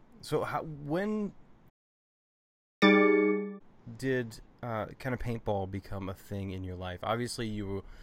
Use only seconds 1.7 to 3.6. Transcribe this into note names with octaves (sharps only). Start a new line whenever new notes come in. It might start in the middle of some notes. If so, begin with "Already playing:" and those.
G3 D#4 G#4 D6 A6 C#7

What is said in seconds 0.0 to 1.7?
So how when